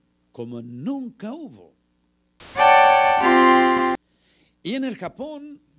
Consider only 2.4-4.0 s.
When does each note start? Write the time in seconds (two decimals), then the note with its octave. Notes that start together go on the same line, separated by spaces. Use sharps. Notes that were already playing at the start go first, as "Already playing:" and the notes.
2.56 C#5 D5 F#5 G5 A5
3.21 C4 F4 G4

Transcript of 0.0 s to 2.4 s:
como nunca hubo.